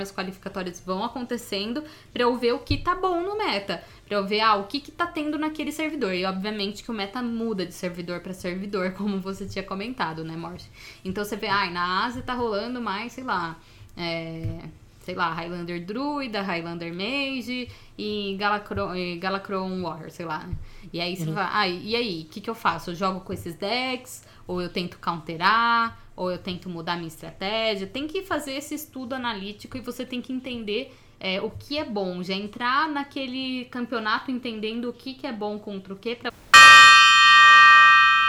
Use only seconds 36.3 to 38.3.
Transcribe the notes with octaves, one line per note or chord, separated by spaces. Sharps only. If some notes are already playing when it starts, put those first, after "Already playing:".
D6 E6 G6 A#6 D#7 G7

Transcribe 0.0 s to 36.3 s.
as qualificatórias vão acontecendo pra eu ver o que tá bom no meta. Pra eu ver, ah, o que que tá tendo naquele servidor. E obviamente que o meta muda de servidor pra servidor, como você tinha comentado, né, Morse? Então você vê, ah, na Ásia tá rolando mais, sei lá, é, sei lá, Highlander Druida, Highlander Mage e Galacron, e Galacron Warrior, sei lá. né? E aí você vai, ah, e aí, o que que eu faço? Eu jogo com esses decks? Ou eu tento counterar? Ou eu tento mudar minha estratégia? Tem que fazer esse estudo analítico e você tem que entender é, o que é bom, já entrar naquele campeonato entendendo o que, que é bom contra o que, pra